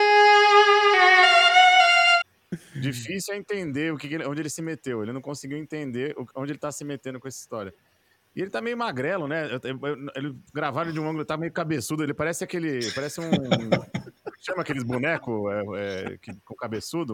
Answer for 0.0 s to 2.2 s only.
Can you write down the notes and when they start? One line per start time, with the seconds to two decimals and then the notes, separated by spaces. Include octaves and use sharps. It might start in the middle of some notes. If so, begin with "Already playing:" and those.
Already playing: G#4
0.94 F#4
1.23 F5
1.51 F#5
1.80 F5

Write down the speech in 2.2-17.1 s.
Difícil é entender o que, onde ele se meteu. Ele não conseguiu entender onde ele tá se metendo com essa história. E ele tá meio magrelo, né? Ele gravaram de um ângulo, tá meio cabeçudo. Ele parece aquele. Parece um. chama aqueles bonecos é, é, com cabeçudo?